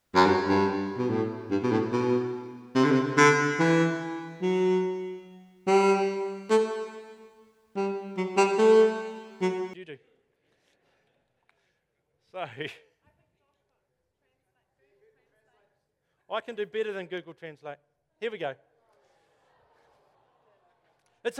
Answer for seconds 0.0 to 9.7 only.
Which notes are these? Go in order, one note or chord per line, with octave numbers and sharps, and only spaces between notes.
F#2
G2
G2
B2
A2
G2
B2
A2
B2
C3
D3
C3
D3
E3
F#3
G3
A3
G3
F#3
G3
A3
F#3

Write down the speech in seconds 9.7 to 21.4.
you do. So, I can do better than Google Translate. Here we go. It's